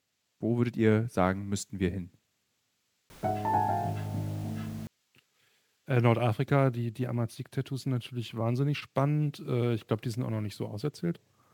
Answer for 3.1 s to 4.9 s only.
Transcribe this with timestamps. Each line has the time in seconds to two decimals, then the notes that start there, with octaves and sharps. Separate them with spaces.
3.23 G#2 E5 F#5
3.45 A5
3.53 G#2 F#5 G#5
3.69 F5 G5
3.84 G#1
4.14 G#1
4.44 A3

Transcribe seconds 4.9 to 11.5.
Äh, Nordafrika, die, die Amazigh-Tattoos sind natürlich wahnsinnig spannend. Äh, ich glaube, die sind auch noch nicht so auserzählt.